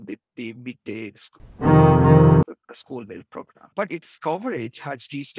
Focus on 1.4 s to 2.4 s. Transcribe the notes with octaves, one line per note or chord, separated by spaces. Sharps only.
F2 C3 D#3
D#3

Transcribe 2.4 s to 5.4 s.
school meal program. But its coverage has reached